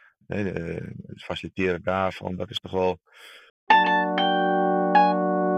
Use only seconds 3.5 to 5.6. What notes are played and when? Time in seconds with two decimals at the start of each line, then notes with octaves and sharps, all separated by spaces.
3.70 F#3 A#3 D4 F#4 A5
3.86 A5
4.18 G5
4.95 G#5